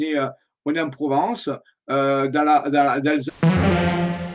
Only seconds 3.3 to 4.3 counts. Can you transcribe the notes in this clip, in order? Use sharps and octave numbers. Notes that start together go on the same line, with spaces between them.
E3
F#3
F2
G3
F3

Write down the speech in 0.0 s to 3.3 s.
est, euh, on est en Provence, dans, la, dans, les